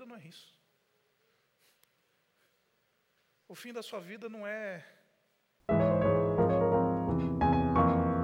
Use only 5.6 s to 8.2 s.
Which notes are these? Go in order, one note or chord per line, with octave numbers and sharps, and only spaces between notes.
G#2 E3 G#3 E5
C#5
C5
G#2 E3 G#3 C#5
G#2 F3 C4 A#4
C#5
A#4
G#2 F3 C4 A#4
E2 C3 E3
E2 C3 E3 G#5
G#5
F2 E3 A#3 C#6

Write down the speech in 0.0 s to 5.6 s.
não é isso. O fim da sua vida não é